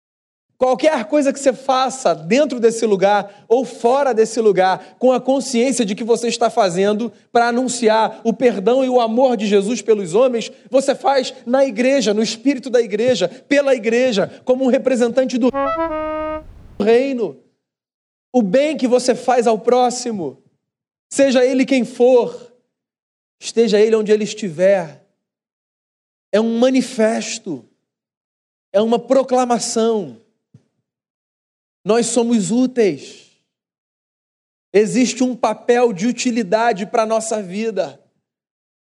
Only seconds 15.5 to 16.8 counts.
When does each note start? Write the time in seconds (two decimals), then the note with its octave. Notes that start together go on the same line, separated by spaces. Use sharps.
15.54 C#4
15.65 E5
15.77 E4
15.89 D#4